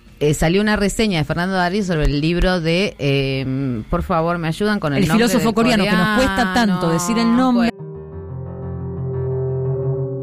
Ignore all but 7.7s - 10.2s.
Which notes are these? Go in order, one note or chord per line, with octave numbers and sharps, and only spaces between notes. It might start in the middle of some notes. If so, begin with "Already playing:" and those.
Already playing: G3
D#3
D#2
F2
C3
F1
F2
C3
C3
F2
F2
G3
C#3
C#3